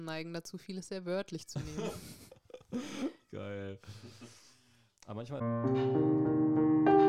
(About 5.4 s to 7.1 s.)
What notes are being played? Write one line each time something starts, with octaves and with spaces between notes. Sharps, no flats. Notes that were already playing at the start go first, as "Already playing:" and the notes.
Already playing: A#2
C3
D#3
D#3
D#3
G4